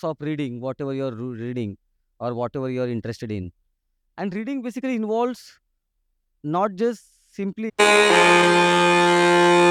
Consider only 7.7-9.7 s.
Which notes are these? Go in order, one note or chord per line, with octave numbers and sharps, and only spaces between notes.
G#3
F3
F3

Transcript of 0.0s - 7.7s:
of reading, whatever you're reading or whatever you're interested in. And reading basically involves not just simply,